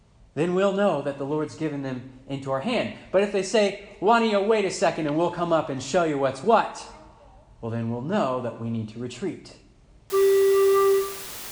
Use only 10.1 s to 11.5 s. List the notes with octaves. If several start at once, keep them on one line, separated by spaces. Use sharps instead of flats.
G4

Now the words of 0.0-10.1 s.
Then we'll know that the Lord's given them into our hand. But if they say, Why don't you wait a second and we'll come up and show you what's what? Well, then we'll know that we need to retreat.